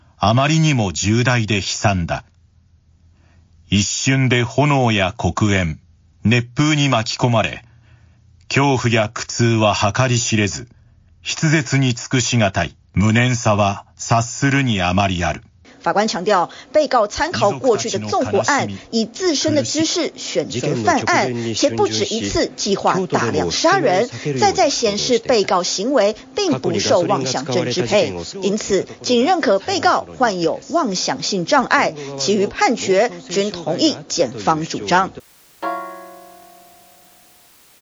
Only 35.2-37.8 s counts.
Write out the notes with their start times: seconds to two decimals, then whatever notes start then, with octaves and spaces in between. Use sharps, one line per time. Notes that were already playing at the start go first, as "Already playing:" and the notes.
35.62 F#3 E4 F4 C#5 F5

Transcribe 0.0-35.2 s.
あまりにも重大で悲惨だ。一瞬で炎や黒烟、热风に巻き込まれ、恐怖や苦痛は计り知れず、笔舌に尽くしがたい、无念さは察するにあまりある。法官强调，被告参考过去的纵火案，以自身的知识选择犯案，且不止一次计划大量杀人，再再显示被告行为并不受妄想症支配，因此仅认可被告患有妄想性障碍，其余判决均同意检方主张。